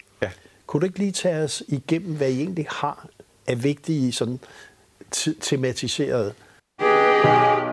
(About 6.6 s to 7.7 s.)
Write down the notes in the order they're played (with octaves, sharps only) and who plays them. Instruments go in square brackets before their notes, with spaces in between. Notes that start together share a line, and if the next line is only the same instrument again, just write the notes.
[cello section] G4 [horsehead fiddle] G#4 D#5 [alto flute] B4
[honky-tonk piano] B1 [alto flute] G#5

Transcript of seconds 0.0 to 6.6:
Ja. Kunne du ikke lige tage os igennem, hvad I egentlig har af vigtige sådan, tematiserede